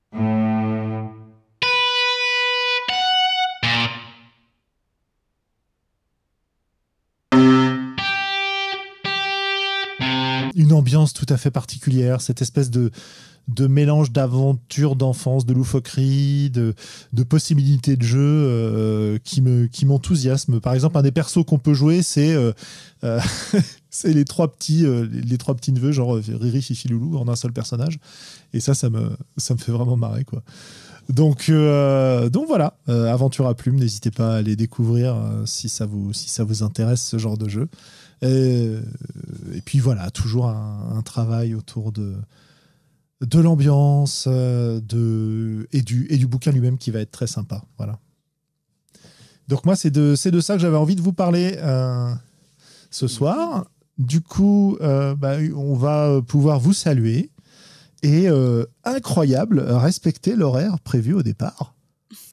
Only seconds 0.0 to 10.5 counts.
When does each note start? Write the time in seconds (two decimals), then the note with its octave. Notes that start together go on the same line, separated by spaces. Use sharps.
0.14 A2
1.63 B4
2.89 F#5
3.63 A#2
7.32 C3
7.98 G4
9.05 G4
10.01 C3